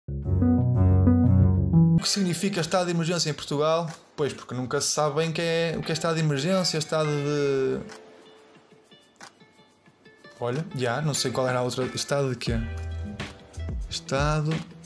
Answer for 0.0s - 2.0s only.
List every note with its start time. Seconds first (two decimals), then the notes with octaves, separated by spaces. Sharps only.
0.08 C#2
0.25 C#2 F#2
0.42 B3
0.58 B2
0.74 C#2 F#2
0.91 C#2
1.07 B3
1.23 F#2 B2
1.41 C#2
1.57 C#2
1.73 E3